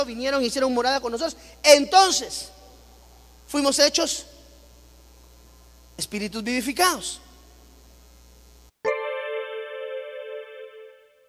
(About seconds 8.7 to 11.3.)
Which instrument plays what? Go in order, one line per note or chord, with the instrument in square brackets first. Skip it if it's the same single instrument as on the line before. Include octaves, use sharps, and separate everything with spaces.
[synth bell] A4 C5 D5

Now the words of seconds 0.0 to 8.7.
vinieron y hicieron morada con nosotros, entonces fuimos hechos espíritus vivificados.